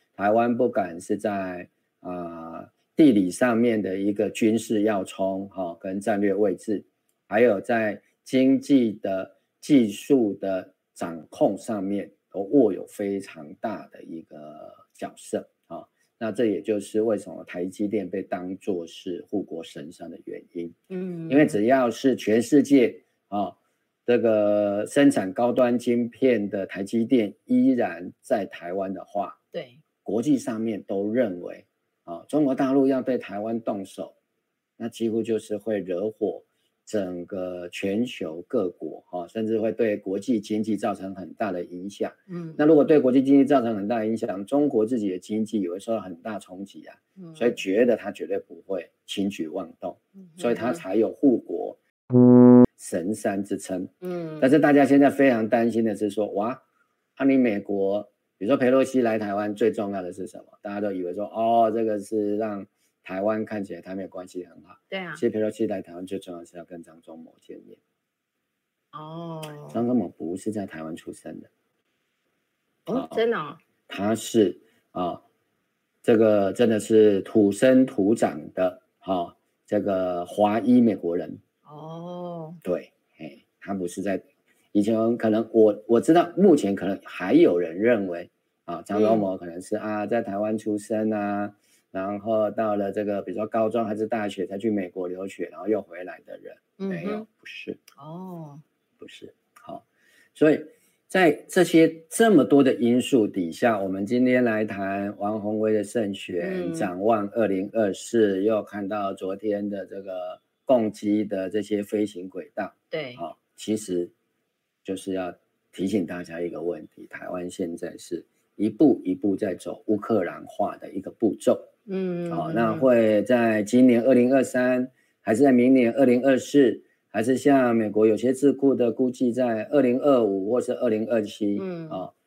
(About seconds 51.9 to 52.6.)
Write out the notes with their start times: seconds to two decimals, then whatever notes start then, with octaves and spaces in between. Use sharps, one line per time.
52.13 B2